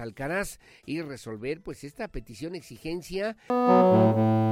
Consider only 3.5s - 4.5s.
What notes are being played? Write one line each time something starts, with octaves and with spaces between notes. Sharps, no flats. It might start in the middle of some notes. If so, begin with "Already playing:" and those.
Already playing: B3
F#3
A2
A2